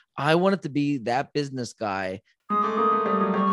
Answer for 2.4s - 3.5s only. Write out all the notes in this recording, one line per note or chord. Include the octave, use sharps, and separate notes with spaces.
G#3 D#6
A3 D6
A#3 D#6
A3
G3
F#3
G3 C#6